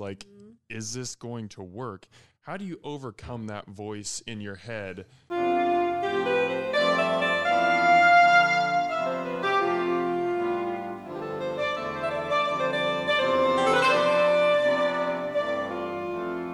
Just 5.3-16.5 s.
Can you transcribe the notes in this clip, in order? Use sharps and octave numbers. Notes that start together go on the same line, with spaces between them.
F2 C3 F3 B3 D4 F4
A2 F3 C4 G4
B4
C5
G2 F3 A3 C4 D5
E5
D5
F2 E3 B3 D4 F5
D3 F3 B3 D4
C3 F3 B3 D4 E5
C5
B4
G4
C3 F3 A3 C4 F4
A2 G3 B3 D4
G2 D3 F3 B3 D4 E4
G4
A4
C5
D5
E2 D3 A3 E5
C5
E5
D5
D5
F2 D3 G3 D4 D5
C5
D5
D5
E2 C3 F3 B3 D4 C5
G4
A4
B4
C5
C3 F3 B3 D4 D5
C3 F3 B3 D4
G2 E3 A3 C4 D5
F4
F2 E3 A3